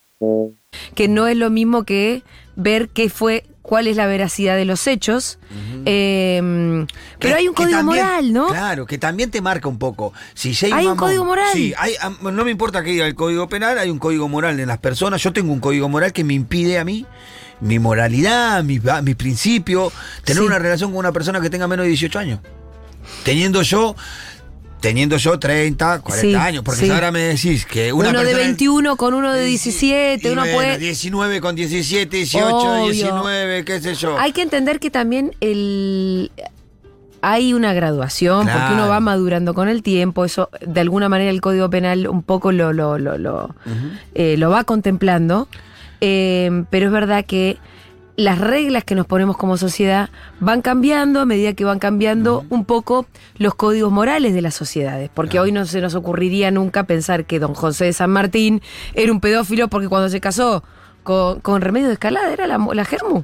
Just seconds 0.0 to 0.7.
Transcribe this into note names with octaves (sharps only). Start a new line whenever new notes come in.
A2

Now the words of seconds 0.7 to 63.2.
que no es lo mismo que ver qué fue, cuál es la veracidad de los hechos. Eh, pero hay un código también- moral, ¿no? Claro, que también te marca un poco. Si Hay un Mamón- código moral. Sí, hay, no me importa que diga el código penal, hay un código moral en las personas. Yo tengo un código moral que me impide a mí mi moralidad, mis, mis principios, tener Sí. una relación con una persona que tenga menos de 18 años. Teniendo yo. Teniendo yo 30, 40 Sí, años, porque sí. ahora me decís que una uno de persona- 21 con uno de Y- 17, y uno bueno, puede... 19 con 17, 18, Obvio. 19, qué sé yo. Hay que entender que también el hay una graduación, porque Claro. uno va madurando con el tiempo, eso de alguna manera el Código Penal un poco lo, lo, lo, lo, eh, lo va contemplando, eh, pero es verdad que las reglas que nos ponemos como sociedad van cambiando a medida que van cambiando un poco los códigos morales de las sociedades, porque hoy no se nos ocurriría nunca pensar que don José de San Martín era un pedófilo porque cuando se casó con, con Remedio de Escalada era la, la Germu.